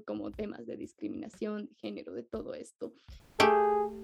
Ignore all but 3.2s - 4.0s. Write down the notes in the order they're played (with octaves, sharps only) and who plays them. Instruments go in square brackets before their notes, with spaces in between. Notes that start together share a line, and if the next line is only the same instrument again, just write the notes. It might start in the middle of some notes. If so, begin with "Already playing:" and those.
[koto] A3 G4 [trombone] G#4